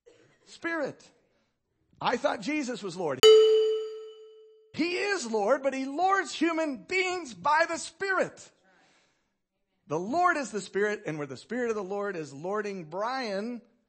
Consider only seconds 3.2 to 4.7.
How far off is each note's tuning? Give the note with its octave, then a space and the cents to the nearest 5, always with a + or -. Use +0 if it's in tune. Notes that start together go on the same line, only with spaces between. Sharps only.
A4 -15